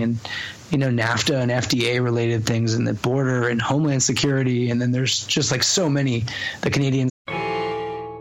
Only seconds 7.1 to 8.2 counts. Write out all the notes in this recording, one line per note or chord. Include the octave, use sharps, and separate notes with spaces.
D#1 E3 F3 G4 A4 C#5 G#5 E7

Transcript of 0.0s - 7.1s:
and you know NAFTA and FDA related things, and the border and homeland security, and then there's just like so many, the Canadian